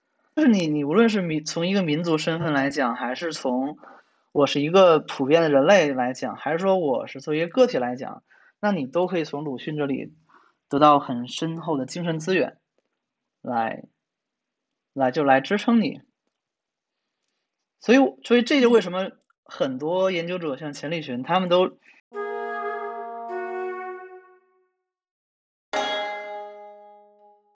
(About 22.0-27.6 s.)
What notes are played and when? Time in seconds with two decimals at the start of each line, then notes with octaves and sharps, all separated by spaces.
22.14 A#3 G#4
23.29 F#4
25.73 G#3 G#4